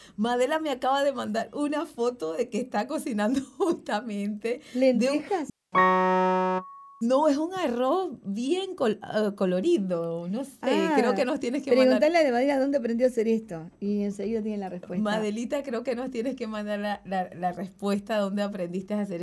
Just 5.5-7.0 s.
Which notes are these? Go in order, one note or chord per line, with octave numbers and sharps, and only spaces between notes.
F#3 C#6 A#6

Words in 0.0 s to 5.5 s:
Madela me acaba de mandar una foto de que está cocinando justamente. de un- ¿Lentejas?